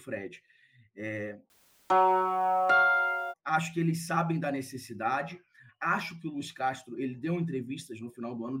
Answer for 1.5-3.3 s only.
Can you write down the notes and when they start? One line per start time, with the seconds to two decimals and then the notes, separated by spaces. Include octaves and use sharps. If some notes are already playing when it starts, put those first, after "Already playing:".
1.90 F#3
2.69 F5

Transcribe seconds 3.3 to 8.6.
acho que eles sabem da necessidade. Acho que o Luiz Castro ele deu entrevistas no final do ano